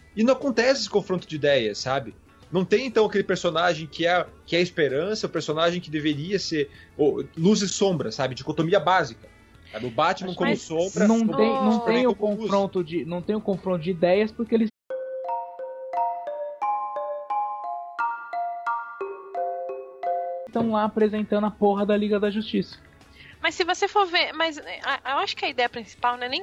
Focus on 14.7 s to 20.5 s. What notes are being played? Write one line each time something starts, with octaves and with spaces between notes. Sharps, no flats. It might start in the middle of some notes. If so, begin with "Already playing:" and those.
C5
F5 A#5
C5
F5 A#5
D5
G#5 C6
D5
G#5 C6
F5
A#5 D6 F6
F5
A#5 D6 F6
G4
C5 F5
G4
C5 F5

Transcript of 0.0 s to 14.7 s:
E não acontece esse confronto de ideias, sabe? Não tem então aquele personagem que é, que é a esperança, o personagem que deveria ser oh, luz e sombra, sabe? Dicotomia básica. Sabe? O Batman como sombra. Não tem, não tem o confronto de, não tem o confronto de ideias porque eles